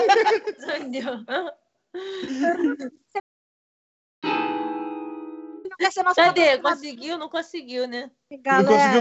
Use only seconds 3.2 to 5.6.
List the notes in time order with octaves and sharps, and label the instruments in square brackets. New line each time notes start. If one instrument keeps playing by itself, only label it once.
[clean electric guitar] D#4 E4 G4 G#4 B4 A5